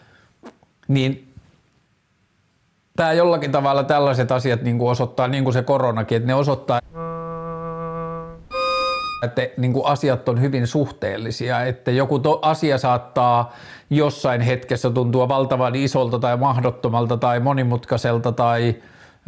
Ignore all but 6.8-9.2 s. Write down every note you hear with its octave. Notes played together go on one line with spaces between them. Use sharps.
E3
C5 D#6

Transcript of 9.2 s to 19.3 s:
että niin kuin asiat on hyvin suhteellisia, että joku to, asia saattaa jossain hetkessä tuntua valtavan isolta tai mahdottomalta tai monimutkaiselta tai